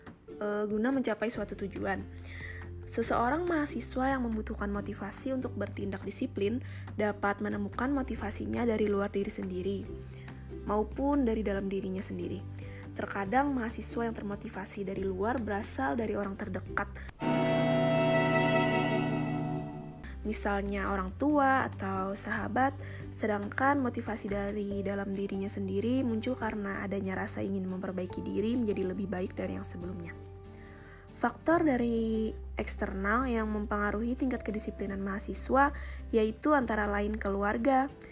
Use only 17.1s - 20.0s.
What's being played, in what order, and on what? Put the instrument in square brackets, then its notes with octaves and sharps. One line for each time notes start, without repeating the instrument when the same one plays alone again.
[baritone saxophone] D2 [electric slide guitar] B2 D#3 [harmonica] C4 F#5 A#5 [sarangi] E5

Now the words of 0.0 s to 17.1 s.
e, guna mencapai suatu tujuan. Seseorang mahasiswa yang membutuhkan motivasi untuk bertindak disiplin dapat menemukan motivasinya dari luar diri sendiri maupun dari dalam dirinya sendiri. Terkadang mahasiswa yang termotivasi dari luar berasal dari orang terdekat,